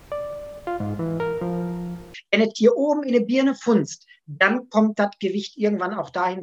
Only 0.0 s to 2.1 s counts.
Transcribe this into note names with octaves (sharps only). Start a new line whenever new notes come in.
D5
F4
G#2
E3
A#4
F3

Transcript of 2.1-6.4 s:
Wenn es hier oben in der Birne funzt, dann kommt das Gewicht irgendwann auch dahin,